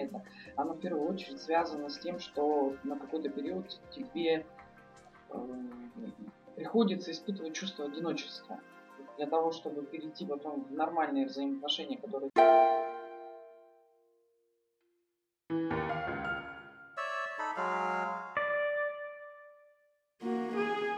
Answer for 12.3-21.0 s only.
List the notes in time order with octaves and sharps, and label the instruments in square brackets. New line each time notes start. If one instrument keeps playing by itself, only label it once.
[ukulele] F4 A#4 E5 G5
[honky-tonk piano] E3
D#2
F5
C#2
F6
[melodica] C#5 D5 E5 E6
D#4 A4 B5
F#3 G#3 F5
[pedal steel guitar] D5
[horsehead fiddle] A#3 F#4
G#4